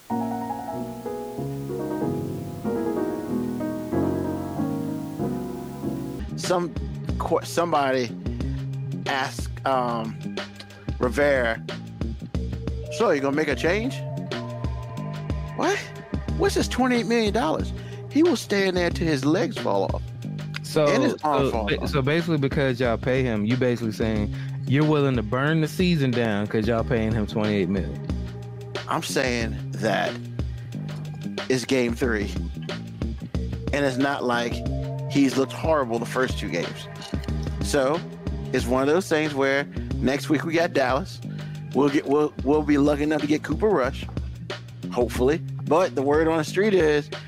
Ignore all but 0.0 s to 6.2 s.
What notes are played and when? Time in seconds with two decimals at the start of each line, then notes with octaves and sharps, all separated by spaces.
0.10 A#1 A#2 A#3 C#4 F#5 A#5
0.20 E5 G#5
0.31 F#5 A#5
0.41 A#5
0.50 G#5
0.59 F#5
0.67 E5 G#5
0.73 B1 B2 F#3 A#3
1.05 G#4 B4
1.37 C#2 C#3 G#3 C#4
1.69 F#4 A#4
1.79 D#4 F#4
1.90 D#4 F#4
2.00 G#1 F#2 C#3 E3 B3 E4 G#4
2.64 A#1 A#2 G#3 B3 F#4 A#4
2.75 E4 G#4
2.86 E4 G#4
2.96 D#4 F#4
3.28 E2 B2 G#3
3.60 D#4
3.92 F#1 F#2 C#3 F#3 C#4 E4
4.02 D#4
4.13 E4
4.24 D#4
4.55 G#2 D#3 A#3 C#4
4.88 D#4
5.19 C#2 C#3 F#3 B3
5.83 C#2 B2 F#3 C#4 E4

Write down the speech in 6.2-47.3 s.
some somebody asked um, Rivera, "So you gonna make a change? What? What's this twenty eight million dollars? He will stay in there till his legs fall off." So, And his arm so, fall off. so basically, because y'all pay him, you basically saying you're willing to burn the season down because y'all paying him 28 million. I'm saying that it's game three. And it's not like he's looked horrible the first two games. So it's one of those things where next week we got Dallas. We'll get we'll we'll be lucky enough to get Cooper Rush, hopefully. But the word on the street is